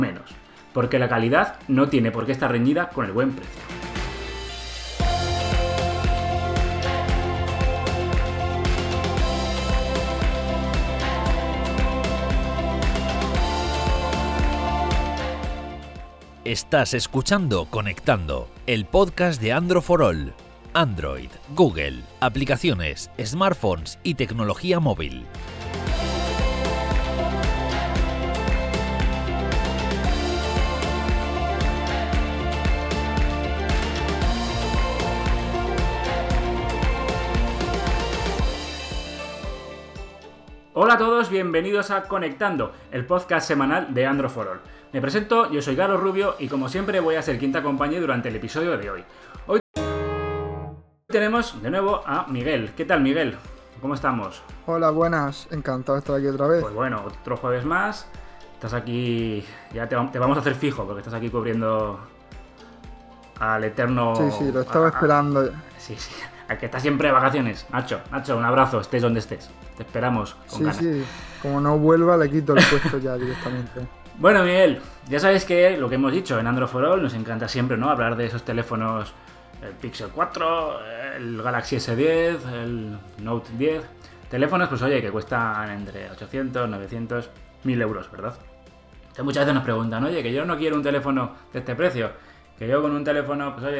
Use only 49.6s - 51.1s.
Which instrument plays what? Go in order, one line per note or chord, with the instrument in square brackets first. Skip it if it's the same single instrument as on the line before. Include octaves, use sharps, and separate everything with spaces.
[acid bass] E2 [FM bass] D3 [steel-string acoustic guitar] D#4 C#5 [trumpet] G#4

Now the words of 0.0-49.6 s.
menos, porque la calidad no tiene por qué estar reñida con el buen precio. Estás escuchando Conectando, el podcast de Android for All. Android, Google, aplicaciones, smartphones y tecnología móvil. Hola a todos, bienvenidos a Conectando, el podcast semanal de Android for All. Me presento, yo soy Carlos Rubio y como siempre voy a ser quien te acompañe durante el episodio de hoy. Hoy